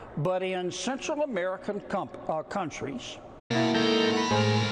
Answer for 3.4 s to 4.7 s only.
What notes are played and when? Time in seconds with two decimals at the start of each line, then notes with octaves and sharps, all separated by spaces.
3.51 B2 A#3 E4
3.74 G#2 D#3 A4 A#5 G6
4.13 F#5 B5
4.31 A2 G#3 G#4 A#4 C5